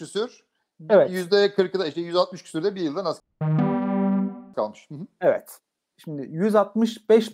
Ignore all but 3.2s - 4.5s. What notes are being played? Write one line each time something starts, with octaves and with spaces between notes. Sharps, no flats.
D#3
G3 B3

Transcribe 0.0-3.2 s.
küsür. Evet. %40'ı da işte 160 küsür de bir yıldan az